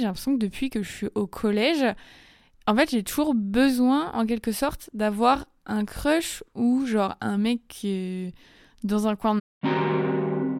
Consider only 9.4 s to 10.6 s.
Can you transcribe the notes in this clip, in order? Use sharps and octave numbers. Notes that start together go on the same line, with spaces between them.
D#3 G3 C4 F#4 A#5